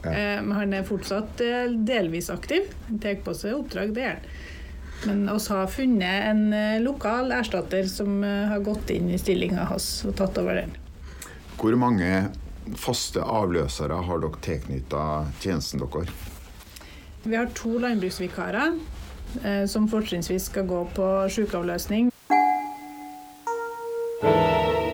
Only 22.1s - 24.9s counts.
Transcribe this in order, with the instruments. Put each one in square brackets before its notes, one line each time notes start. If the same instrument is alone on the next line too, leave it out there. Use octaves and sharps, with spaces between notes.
[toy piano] D4 F#5 G#5
[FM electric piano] A#4
[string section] D#2 A#4 E5 [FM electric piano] G#2 D3 E3 [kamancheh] A4